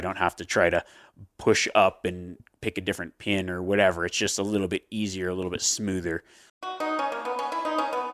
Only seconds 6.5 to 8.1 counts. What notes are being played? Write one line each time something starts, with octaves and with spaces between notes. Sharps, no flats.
F#4
D#4
C#4
A#3
B3
C#4
E4
D#4
C#4
B3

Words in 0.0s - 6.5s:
don't have to try to push up and pick a different pin or whatever. It's just a little bit easier, a little bit smoother.